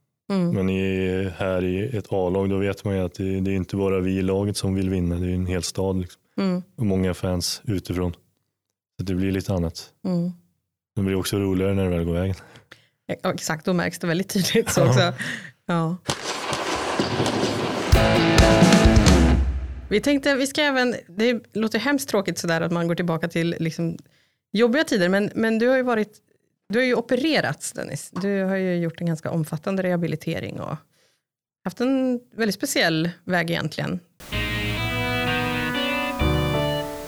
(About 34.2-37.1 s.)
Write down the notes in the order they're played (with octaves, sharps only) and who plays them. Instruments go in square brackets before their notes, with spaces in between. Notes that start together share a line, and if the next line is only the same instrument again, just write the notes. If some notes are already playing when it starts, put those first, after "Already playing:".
[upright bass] A#1 A2 [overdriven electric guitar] G#3 D#4
[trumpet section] B3 [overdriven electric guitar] E4
[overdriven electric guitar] D#3 [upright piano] G6 F7
[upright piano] C#4 [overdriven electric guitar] D4
[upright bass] D2 [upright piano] G#2 B2 F#3 [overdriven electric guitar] D5
[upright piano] D4 A4 E5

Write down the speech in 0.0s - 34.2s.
Mm. Men i, här i ett A-lag, då vet man ju att det, det är inte bara vi i laget som vill vinna, det är en hel stad liksom. Mm. och många fans utifrån. Så det blir lite annat. Mm. Det blir också roligare när det väl går vägen. Ja, exakt, då märks det väldigt tydligt så också. Ja. Vi tänkte, vi ska även, det låter hemskt tråkigt sådär att man går tillbaka till liksom jobbiga tider, men, men du har ju varit, du har ju opererats Dennis. Du har ju gjort en ganska omfattande rehabilitering och haft en väldigt speciell väg egentligen.